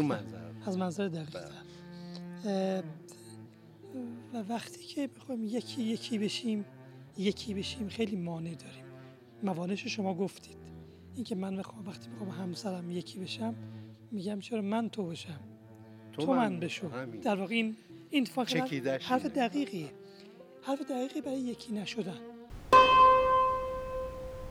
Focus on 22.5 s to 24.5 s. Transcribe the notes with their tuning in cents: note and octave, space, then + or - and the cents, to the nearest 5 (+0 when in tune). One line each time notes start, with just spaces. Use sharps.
C5 -15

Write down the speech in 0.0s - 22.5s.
اون منظر. از منظر دقیق تر و وقتی که بخوایم یکی یکی بشیم یکی بشیم خیلی مانع داریم. موانعش شما گفتید. اینکه من وقتی می‌خوام همسرم یکی بشم میگم چرا من تو بشم تو, من, بشو. همین. در واقع این این حرف. دقیقیه. حرف دقیقی برای یکی نشدن.